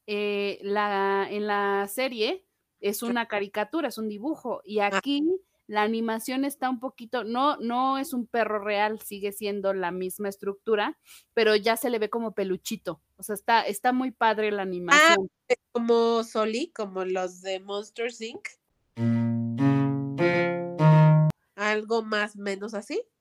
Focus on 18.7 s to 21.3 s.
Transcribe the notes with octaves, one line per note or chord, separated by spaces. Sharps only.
A#2
C#3
F3
D#3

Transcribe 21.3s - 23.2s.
Algo más menos así.